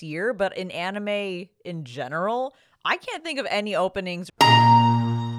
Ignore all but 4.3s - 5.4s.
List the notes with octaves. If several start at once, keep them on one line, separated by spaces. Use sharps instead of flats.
A#2 A#5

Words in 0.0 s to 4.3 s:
year, but in anime in general. I can't think of any openings